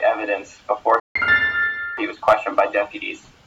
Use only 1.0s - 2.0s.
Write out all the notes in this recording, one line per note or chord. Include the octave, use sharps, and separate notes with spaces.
C7
F6
A6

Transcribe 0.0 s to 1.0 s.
evidence before